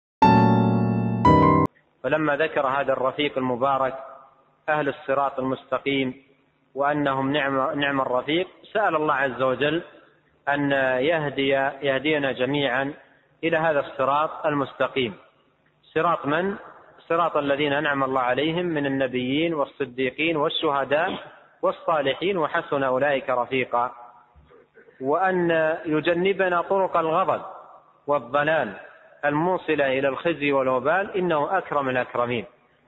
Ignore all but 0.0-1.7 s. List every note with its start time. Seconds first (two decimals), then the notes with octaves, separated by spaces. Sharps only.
0.22 A#2 F#3 A3 C#4 A5
1.25 F#2 D#3 G3 B3 D#4 B5
1.42 C6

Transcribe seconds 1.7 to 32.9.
فلما ذكر هذا الرفيق المبارك أهل الصراط المستقيم وأنهم نعم, نعم الرفيق سأل الله عز وجل أن يهدي يهدينا جميعا إلى هذا الصراط المستقيم. صراط من؟ صراط الذين أنعم الله عليهم من النبيين والصديقين والشهداء والصالحين وحسن أولئك رفيقا. وأن يجنبنا طرق الغضب. والضلال الموصلة إلى الخزي والوبال إنه أكرم الأكرمين.